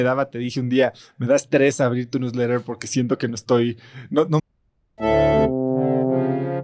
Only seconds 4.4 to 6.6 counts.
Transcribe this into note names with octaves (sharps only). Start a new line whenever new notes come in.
D2 A2 A4 E5
C3
D3
C#3 F3